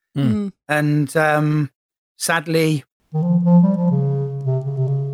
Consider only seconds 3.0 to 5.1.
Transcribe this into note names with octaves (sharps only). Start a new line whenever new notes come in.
D#3
F3
F3
G3
F3
C#3
C3
C#3
C3
C#3